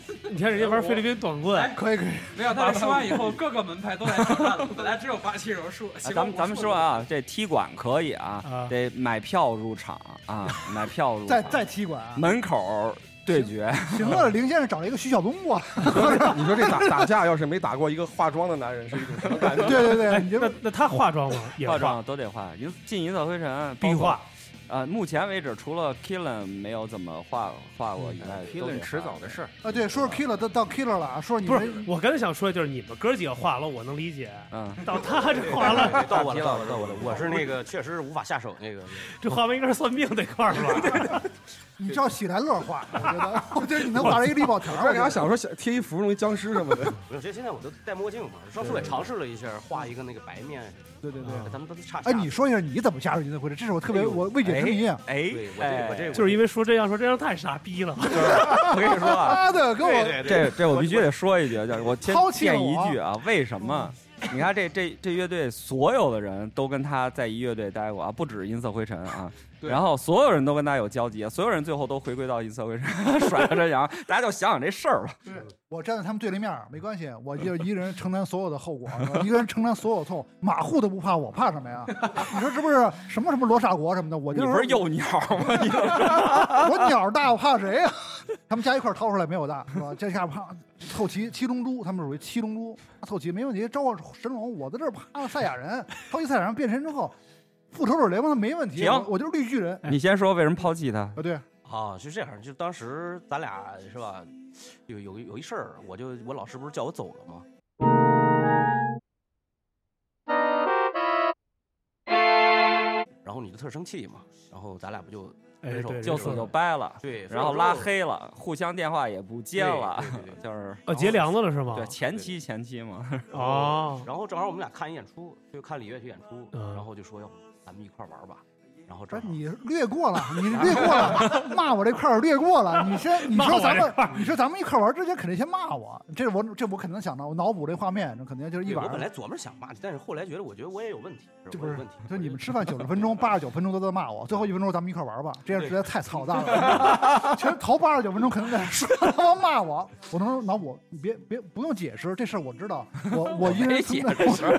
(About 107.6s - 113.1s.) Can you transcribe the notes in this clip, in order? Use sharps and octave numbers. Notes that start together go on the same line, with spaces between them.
C3 D#3 A3 A#3 G#4 F#5 A#5
G#5
B3 D4 D#4 D#5 A#5 F6
F#4 G4 A#4 C5
E4 F4 C#5 D#5 E5 B5
A3 F4 A4 C7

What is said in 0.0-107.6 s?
你看人家玩菲律宾短棍，可以可以。没有，他这说完以后，各个门派都来挑战了。本来只有巴西柔术，哎咱们咱们说啊，这踢馆可以啊啊，得买票入场啊，买票入在场在踢馆啊，门口对决。行了， 林先生找了一个徐晓东过来， 你说这打打架要是没打过一个化妆的男人，是一种什么感觉？对对对，那那他化妆吗？也化妆都得化，银进银色灰尘必化。啊，目前为止除了 Killen 没有怎么画画过以外，批论迟早的事儿。啊对，说是 killer 到到 killer 了啊，说你不是，我刚才想说的就是你们哥几个化了，我能理解。嗯，到他这化了，到我了，到我了，到我了，我是那个确实是无法下手那个。这化完应该是算命这块儿吧？你照喜来乐画， 我觉得，我觉得你能画成一力宝条。我给他想说想贴一幅弄一僵尸什么的，我觉得现在我都戴墨镜嘛。上次我也尝试了一下画一个那个白面，对对对。咱们都差。哎，你说一下你怎么加入银色会？这是我特别我未解之谜啊！哎，我这我这就是因为说这样说这样太傻逼了。我跟你说啊，妈的，给我这这我必须得说一句，就是我先抛弃了垫一句啊，为什么？你看这这这乐队所有的人都跟他在一乐队待过啊，不止音色灰尘啊，然后所有人都跟他有交集，所有人最后都回归到音色灰尘，甩了这羊， 大家就想想这事儿吧。我站在他们对立面，没关系，我就一个人承担所有的后果，一个人承担所有痛，马户都不怕，我怕什么呀？你说是不是？什么什么罗刹国什么的，我就你不是幼鸟吗？你我鸟大，我怕谁呀？他们加一块掏出来没有大，是吧？这下怕凑齐七龙珠，他们属于七龙珠，凑齐没问题。召唤神龙，我在这儿怕赛亚人， 超级赛亚人变身之后，复仇者联盟他没问题，行我我就是绿巨人你先说为什么抛弃他？啊，对，啊，是这样，就当时咱俩是吧，有有有一事儿，我就我老师不是叫我走了吗？